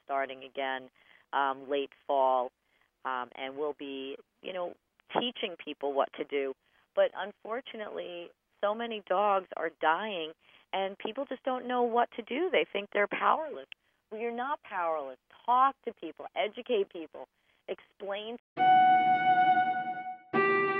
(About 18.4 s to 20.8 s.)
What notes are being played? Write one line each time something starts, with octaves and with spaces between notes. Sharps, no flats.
F#5
G4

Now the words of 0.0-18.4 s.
starting again um, late fall, um, and we'll be, you know, teaching people what to do. But unfortunately, so many dogs are dying, and people just don't know what to do. They think they're powerless you're not powerless. Talk to people, educate people, explain